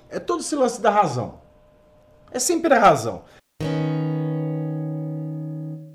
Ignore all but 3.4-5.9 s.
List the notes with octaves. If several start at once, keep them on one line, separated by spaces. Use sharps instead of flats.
D#3 B3 C#4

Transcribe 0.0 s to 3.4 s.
É todo esse lance da razão. É sempre a razão.